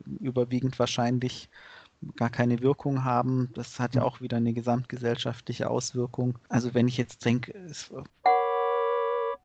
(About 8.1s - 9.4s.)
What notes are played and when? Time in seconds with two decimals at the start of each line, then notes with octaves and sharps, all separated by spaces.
8.26 A#4 C#5 F#5 B5 D6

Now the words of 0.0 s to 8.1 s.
überwiegend wahrscheinlich gar keine Wirkung haben. Das hat ja mhm. auch wieder eine gesamtgesellschaftliche Auswirkung. Also wenn ich jetzt denke, es